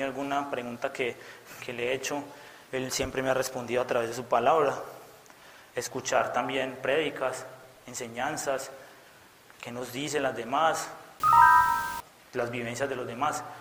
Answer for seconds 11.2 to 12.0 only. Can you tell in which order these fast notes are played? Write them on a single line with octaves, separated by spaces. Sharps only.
D#6 E6 A#5 B5 G6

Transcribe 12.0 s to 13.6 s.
las vivencias de los demás,